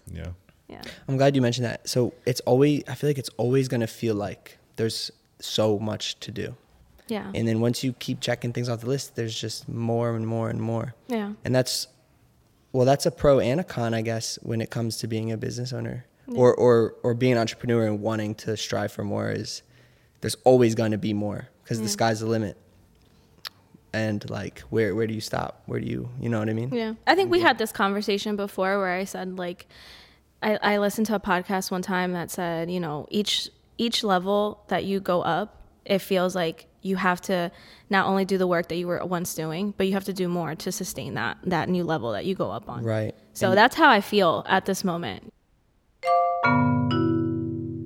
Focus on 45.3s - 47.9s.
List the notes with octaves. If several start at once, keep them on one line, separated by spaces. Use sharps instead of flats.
C5 F5 D6
G2 A#2 D3 B3
E4 F#4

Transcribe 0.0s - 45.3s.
yeah. Yeah, I'm glad you mentioned that. So it's always I feel like it's always gonna feel like there's so much to do. yeah, And then once you keep checking things off the list, there's just more and more and more. yeah, And that's well, that's a pro and a con, I guess, when it comes to being a business owner or, or or being an entrepreneur and wanting to strive for more is there's always going to be more because the sky's the limit. And like, where where do you stop? Where do you, you know what I mean? yeah. I think we had this conversation before where I said like, I, I listened to a podcast one time that said, you know, each each level that you go up, it feels like you have to not only do the work that you were once doing, but you have to do more to sustain that that new level that you go up on. Right. So And- that's how I feel at this moment.